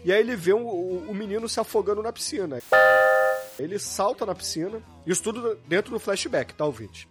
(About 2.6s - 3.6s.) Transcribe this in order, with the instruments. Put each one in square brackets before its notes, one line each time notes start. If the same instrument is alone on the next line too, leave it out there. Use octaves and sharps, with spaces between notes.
[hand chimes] C5 D#5 G5 D#6 F6 A6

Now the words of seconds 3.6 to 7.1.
Ele salta na piscina. Isso tudo dentro do flashback, tá, ouvinte?